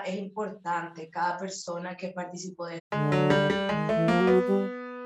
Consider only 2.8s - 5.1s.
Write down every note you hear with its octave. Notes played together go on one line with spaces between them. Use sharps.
D3 G#3
F#3
G3
G3
D#3 G#3
A3
E3
F3 A#3
F#3
B3
G3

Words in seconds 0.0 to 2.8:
es importante. Cada persona que participó de